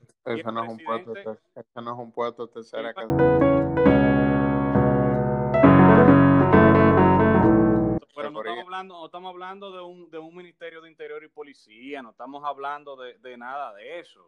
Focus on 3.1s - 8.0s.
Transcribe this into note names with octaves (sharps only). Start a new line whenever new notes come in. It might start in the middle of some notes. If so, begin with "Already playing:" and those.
Already playing: F#1 E2 C#3 E3
B3 B4
C#4 C#5
B4
C#2 B2 C#4 C#5
C#2 B2
E5
F#1 F#2 C#3 E3 C#4 C#5
F#3
A3
B3
C#3 C#4
F#3
F#1 F#2 C#3 E3 A3
A3
A3
F#3
A3
F#3
B1 A2 E3 A3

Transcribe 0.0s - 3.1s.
Eso no, es un puesto, eso no es un puesto de tercera.